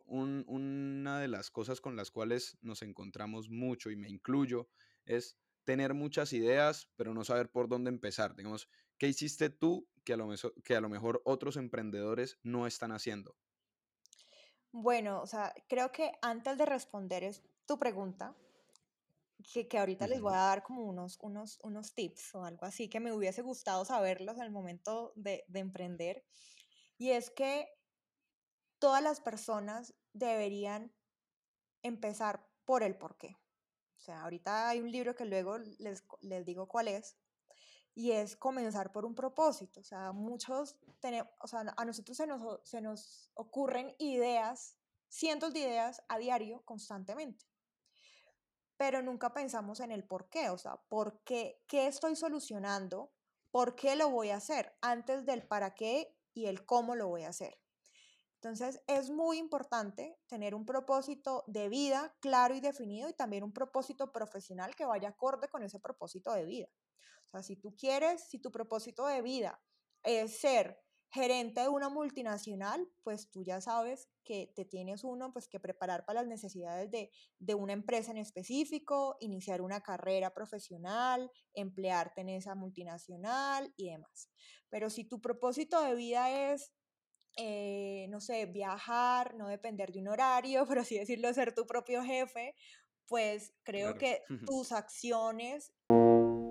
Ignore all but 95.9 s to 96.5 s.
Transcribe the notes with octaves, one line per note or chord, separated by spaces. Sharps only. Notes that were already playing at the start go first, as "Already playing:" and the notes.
Already playing: A#2